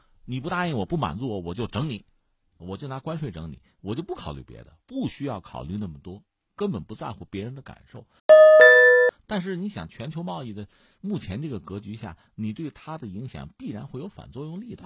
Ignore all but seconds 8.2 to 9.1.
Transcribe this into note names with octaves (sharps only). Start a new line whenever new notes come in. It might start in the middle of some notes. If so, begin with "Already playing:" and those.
D#5
B4 A6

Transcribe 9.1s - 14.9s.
但是你想，全球贸易的目前这个格局下，你对它的影响必然会有反作用力的。